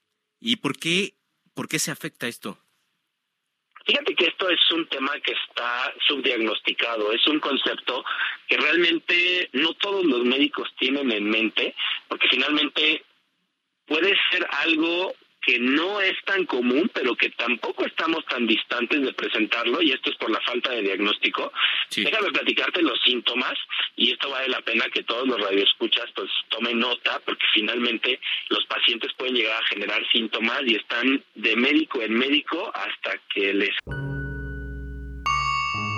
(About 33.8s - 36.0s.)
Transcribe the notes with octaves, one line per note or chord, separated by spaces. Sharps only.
B1 C#3 F#6
C#6 D6 C#7 F7
G#2 G#3